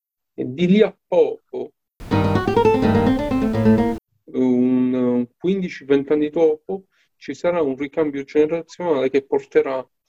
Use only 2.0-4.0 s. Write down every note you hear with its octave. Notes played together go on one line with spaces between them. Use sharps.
G2 D#3 D#4
D#4
F#4
G4
A#4
A4
C4
G2 D#3 A3
A#3
C4
D4
C4
A3
A2 A#3
A3
A#3